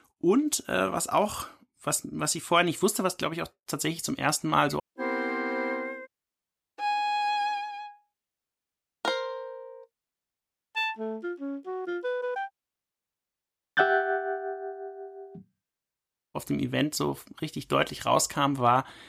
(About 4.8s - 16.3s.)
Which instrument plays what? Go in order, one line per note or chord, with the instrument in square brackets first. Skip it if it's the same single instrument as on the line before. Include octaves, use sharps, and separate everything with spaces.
[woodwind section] B3 C4 E4 G4 A#4 C5
[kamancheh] G#5
[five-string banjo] A#4 C5
[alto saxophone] A5
A3
F4
C#4
F#4
F4
B4
B4
G5
[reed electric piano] G4 E5 F#5 F#6 G6 A6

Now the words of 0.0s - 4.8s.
Und äh, was auch, was, was ich vorher nicht wusste, was glaube ich auch tatsächlich zum ersten Mal so